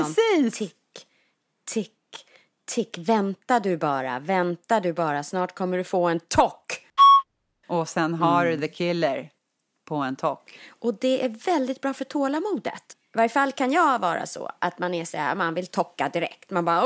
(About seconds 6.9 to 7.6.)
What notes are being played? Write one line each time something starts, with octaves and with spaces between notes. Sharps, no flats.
C#6